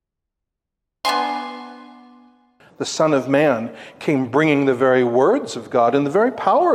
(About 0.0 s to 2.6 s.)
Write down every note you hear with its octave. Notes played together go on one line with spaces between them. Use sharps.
B3 D4 G#5 C6